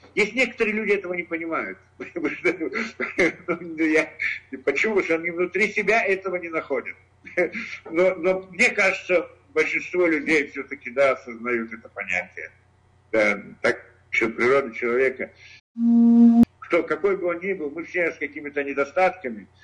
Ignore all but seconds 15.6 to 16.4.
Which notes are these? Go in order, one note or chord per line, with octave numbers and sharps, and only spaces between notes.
A#3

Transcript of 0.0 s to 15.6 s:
Есть некоторые люди этого не понимают. Почему? Потому что они внутри себя этого не находят. Но, но мне кажется, большинство людей все-таки да, осознают это понятие. Да, так что природа человека